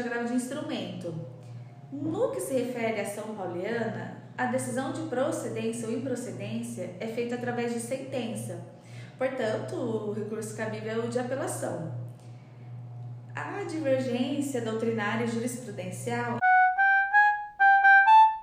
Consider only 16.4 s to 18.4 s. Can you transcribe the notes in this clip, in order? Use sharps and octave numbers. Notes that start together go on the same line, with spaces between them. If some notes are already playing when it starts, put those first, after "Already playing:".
F#5
G5
G#5
G5
G5
A5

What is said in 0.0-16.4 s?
agravo de instrumento. No que se refere à ação pauliana, a decisão de procedência ou improcedência é feita através de sentença. Portanto, o recurso cabível é o de apelação há divergência doutrinária e jurisprudencial